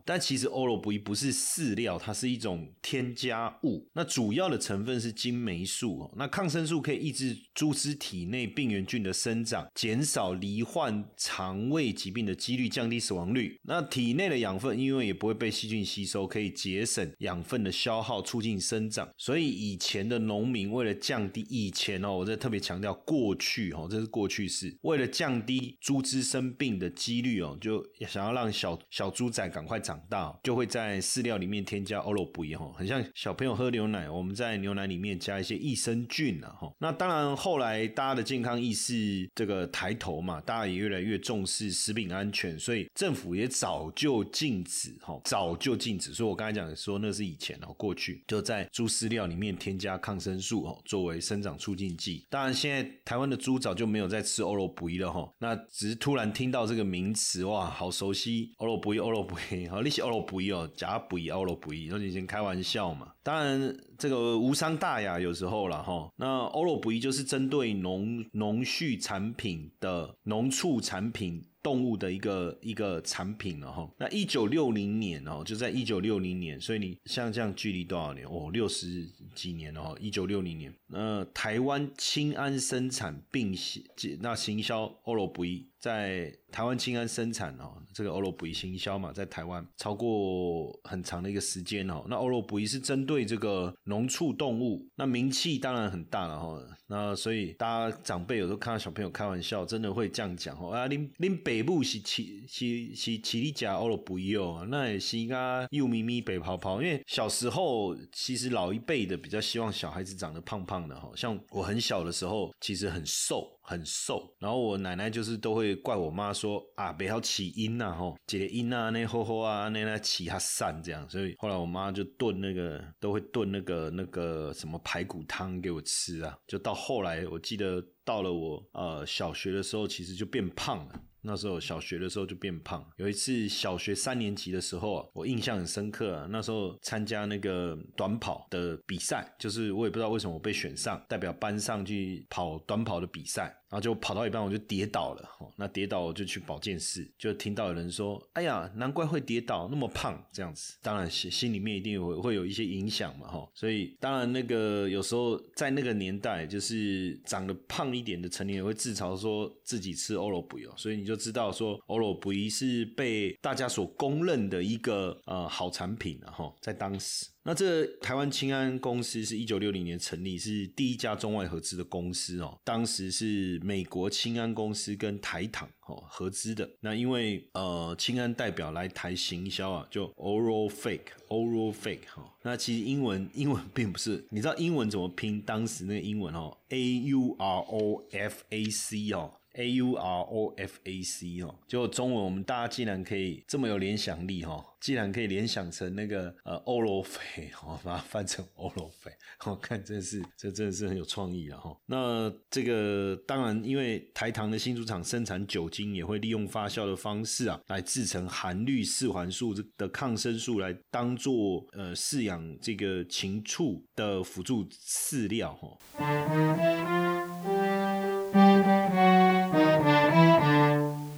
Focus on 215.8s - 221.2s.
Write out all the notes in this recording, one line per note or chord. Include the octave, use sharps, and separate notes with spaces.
D3 D4
D#3 D#4
E3 E4
F3 F4
G3 G4
G3 G4
G3 G4
F#3 F#4
D#3 D#4
D3 D4
E3 E4
D3 D4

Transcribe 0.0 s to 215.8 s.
但其实欧罗布不是饲料，它是一种添加物。那主要的成分是金霉素，哦。那抗生素可以抑制猪只体内病原菌的生长，减少罹患肠胃疾病的几率，降低死亡率。那体内的养分因为也不会被细菌吸收，可以节省养分的消耗，促进生长。所以以前的农民为了降低以前哦，我这特别强调过去哦，这是过去式。为了降低猪只生病的几率哦，就想要让小小猪仔赶快长大，就会在饲料里面添加欧罗布伊哈，很像小朋友喝牛奶，我们在牛奶里面加一些益生菌啊哈。那当然后来大家的健康意识这个抬头嘛，大家也越来越重视食品安全，所以政府也早就禁止。早就禁止，所以我刚才讲说那是以前哦，过去就在猪饲料里面添加抗生素哦，作为生长促进剂。当然，现在台湾的猪早就没有在吃欧罗布伊了哈。那只是突然听到这个名词，哇，好熟悉，欧罗布伊，欧罗布伊， 好，那些欧罗布伊哦，假布伊，欧罗布伊，那以前开玩笑嘛。当然，这个无伤大雅，有时候了哈。那欧罗布伊就是针对农农畜产品的农畜产品。动物的一个一个产品了哈，那一九六零年哦，就在一九六零年，所以你像这样距离多少年哦？六十几年了哈，一九六零年，那台湾清安生产并行那行销欧罗不易。在台湾清安生产哦，这个欧罗布伊行销嘛，在台湾超过很长的一个时间哦。那欧罗布伊是针对这个农畜动物，那名气当然很大了哈。那所以大家长辈有时候看到小朋友开玩笑，真的会这样讲哦啊，恁恁北部是起是是起你家欧罗布伊哦，那也是啊幼咪咪北泡泡。因为小时候其实老一辈的比较希望小孩子长得胖胖的哈，像我很小的时候其实很瘦。很瘦。然后我奶奶就是都会怪我妈说啊，不要起音呐吼，姐姐音啊那吼吼啊那那起他散这样。所以后来我妈就炖那个都会炖那个那个什么排骨汤给我吃啊。就到后来我记得到了我呃小学的时候，其实就变胖了。那时候小学的时候就变胖。有一次小学三年级的时候啊，我印象很深刻啊。那时候参加那个短跑的比赛，就是我也不知道为什么我被选上，代表班上去跑短跑的比赛。然后就跑到一半，我就跌倒了。哦，那跌倒我就去保健室，就听到有人说：“哎呀，难怪会跌倒，那么胖这样子。”当然心心里面一定会会有一些影响嘛，哈。所以当然那个有时候在那个年代，就是长得胖一点的成年人会自嘲说自己吃欧罗布哦，所以你就知道说欧罗布是被大家所公认的一个呃好产品了哈，在当时。那这台湾清安公司是一九六零年成立，是第一家中外合资的公司哦。当时是美国清安公司跟台糖哦合资的。那因为呃清安代表来台行销啊，就 oral fake oral fake 哈。那其实英文英文并不是，你知道英文怎么拼？当时那个英文哦，a u r o f a c 哦。A U R O F A C 哦，就中文我们大家竟然可以这么有联想力哈，竟然可以联想成那个呃欧罗菲 哦，把它翻成欧罗菲，我 看真是这真的是很有创意了哈。那这个当然，因为台糖的新竹厂生产酒精，也会利用发酵的方式啊，来制成含氯四环素的抗生素，来当做呃饲养这个禽畜的辅助饲料哈。